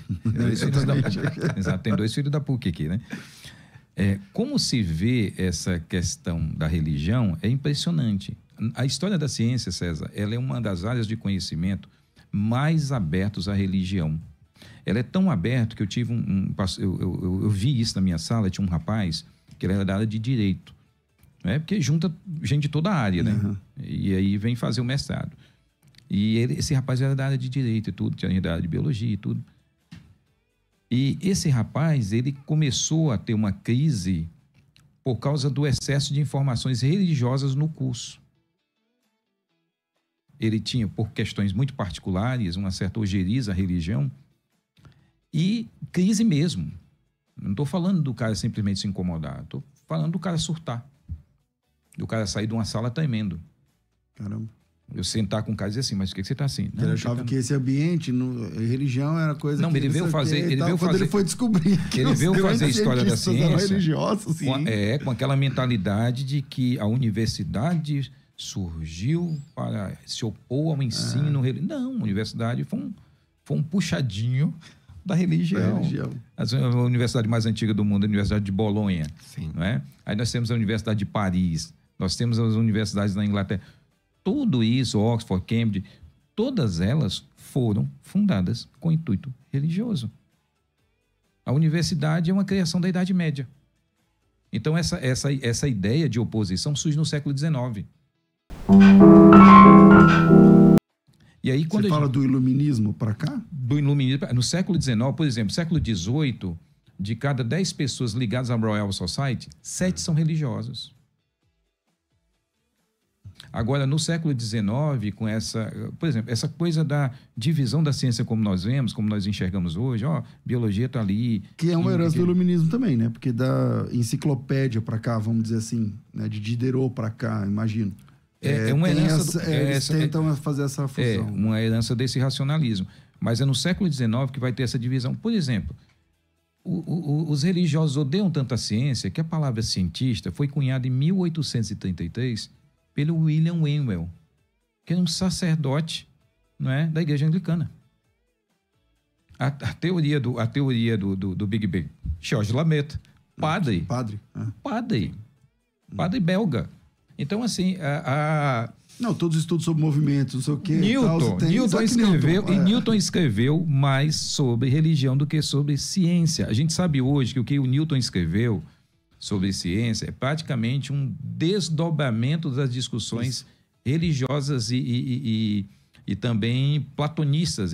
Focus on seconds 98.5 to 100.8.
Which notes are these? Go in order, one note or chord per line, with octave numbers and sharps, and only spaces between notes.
G2
E3 G#3
G2 E6
C#6
C6
C#6
E3 G#3 C4
F6
E2 E6
E3 G3 A#3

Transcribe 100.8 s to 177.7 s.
E aí, quando Você fala gente, do iluminismo para cá? Do iluminismo. No século XIX, por exemplo, século XVIII, de cada 10 pessoas ligadas à Royal Society, sete são religiosos. Agora, no século XIX, com essa, por exemplo, essa coisa da divisão da ciência como nós vemos, como nós enxergamos hoje, ó, biologia está ali. Que é uma herança do iluminismo também, né? Porque da enciclopédia para cá, vamos dizer assim, né? de Diderot para cá, imagino. É, é, é uma herança. Essa, é, eles é, tentam fazer essa fusão. É, uma herança desse racionalismo. Mas é no século XIX que vai ter essa divisão. Por exemplo, o, o, os religiosos odeiam tanto a ciência que a palavra cientista foi cunhada em 1833 pelo William Wenwell, que é um sacerdote não é, da igreja anglicana. A, a teoria, do, a teoria do, do, do Big Bang. George Lameta, padre. Padre. É. Padre. Padre belga. Então, assim, a, a não, todos os estudos sobre movimentos, não sei o quê. Newton, tal, Newton escreveu, Newton, é. e Newton escreveu mais sobre religião do que sobre ciência. A gente sabe hoje que o que o Newton escreveu sobre ciência é praticamente um desdobramento das discussões Isso. religiosas e, e, e, e, também platonistas.